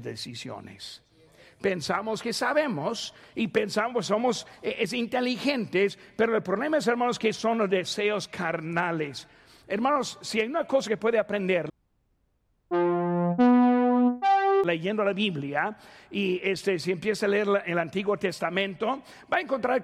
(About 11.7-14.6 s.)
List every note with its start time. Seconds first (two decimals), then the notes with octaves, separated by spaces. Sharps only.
12.71 F3
13.38 B3
14.22 G4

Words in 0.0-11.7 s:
decisiones. Pensamos que sabemos y pensamos somos eh, es inteligentes, pero el problema es, hermanos, que son los deseos carnales. Hermanos, si hay una cosa que puede aprender